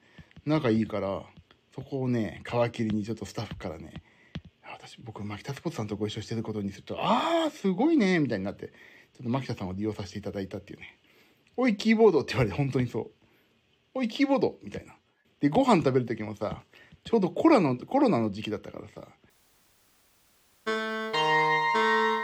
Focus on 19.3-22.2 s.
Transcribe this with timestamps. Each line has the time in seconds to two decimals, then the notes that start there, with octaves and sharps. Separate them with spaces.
20.67 A3
21.13 D#3 A#5 C6
21.75 A3